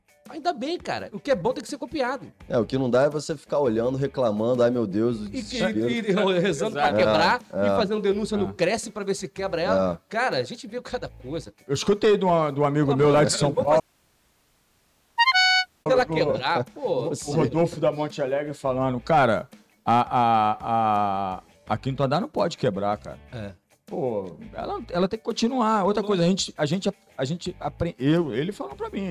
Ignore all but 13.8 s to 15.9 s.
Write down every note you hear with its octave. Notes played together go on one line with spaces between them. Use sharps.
A#5
C6
F#5